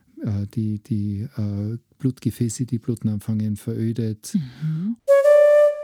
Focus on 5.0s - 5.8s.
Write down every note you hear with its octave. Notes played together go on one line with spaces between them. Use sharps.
C#5
D5